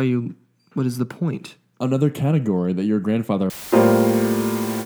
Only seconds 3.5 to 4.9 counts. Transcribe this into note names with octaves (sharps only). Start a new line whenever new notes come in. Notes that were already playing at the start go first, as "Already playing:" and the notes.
A2 G3 A#3 F4 C5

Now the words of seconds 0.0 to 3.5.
you? What is the point? Another category that your grandfather